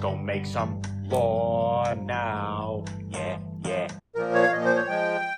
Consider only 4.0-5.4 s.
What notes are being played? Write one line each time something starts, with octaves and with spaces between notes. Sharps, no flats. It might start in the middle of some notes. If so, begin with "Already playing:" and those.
A#2 F3 A#3 A#4
C#5
F5
A#2 F3 A#3 D#5
C5
C#5
F3 G#3 G5